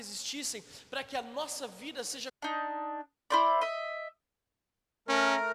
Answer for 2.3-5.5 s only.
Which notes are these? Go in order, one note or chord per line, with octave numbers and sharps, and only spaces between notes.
D4 D#4
E4 C5 D5
D#5 E5
A3 C#4 A#4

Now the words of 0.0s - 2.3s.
existissem, para que a nossa vida seja